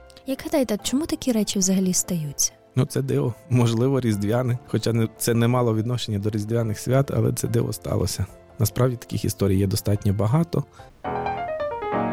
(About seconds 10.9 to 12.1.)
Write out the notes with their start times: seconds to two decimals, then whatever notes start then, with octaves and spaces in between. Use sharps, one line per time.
11.04 E2 B2 G#3 F#5
11.15 G5
11.26 G5
11.37 F5
11.48 D#5
11.60 D5
11.71 A#4
11.82 G#4
11.92 A#2 F#3 A#3 D#4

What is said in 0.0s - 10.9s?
Як гадаєте, чому такі речі взагалі стаються? Ну, це диво, можливо, різдвяне, хоча це не мало відношення до різдвяних свят, але це диво сталося. Насправді таких історій є достатньо багато.